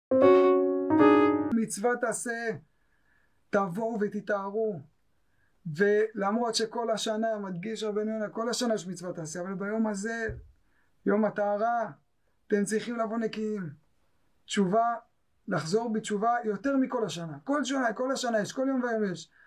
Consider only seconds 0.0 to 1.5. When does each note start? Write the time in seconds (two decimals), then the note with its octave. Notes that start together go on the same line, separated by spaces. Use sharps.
0.11 C4
0.22 C#4 F#4
0.90 D#4
0.99 D4 G#4